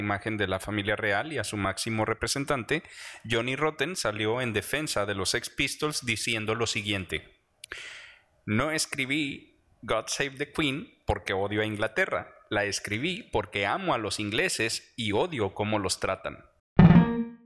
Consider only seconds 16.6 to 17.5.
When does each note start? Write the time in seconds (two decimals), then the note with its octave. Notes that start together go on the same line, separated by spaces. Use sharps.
16.79 F3
16.84 D#3
16.90 F3
16.95 A#3